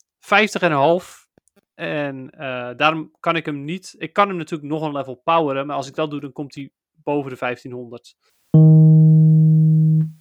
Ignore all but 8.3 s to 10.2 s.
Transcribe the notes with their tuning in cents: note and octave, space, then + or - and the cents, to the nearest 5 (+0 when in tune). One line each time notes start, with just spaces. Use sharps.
D#3 +20